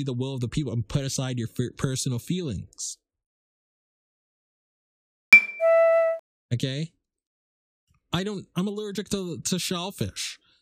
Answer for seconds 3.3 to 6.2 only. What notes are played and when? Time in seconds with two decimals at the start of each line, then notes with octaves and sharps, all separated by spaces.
5.33 D7
5.61 E5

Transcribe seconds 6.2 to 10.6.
Okay? I don't i'm allergic to to shellfish.